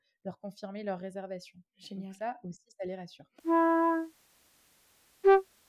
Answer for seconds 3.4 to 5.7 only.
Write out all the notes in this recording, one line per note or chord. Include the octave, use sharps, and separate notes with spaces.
E4
G4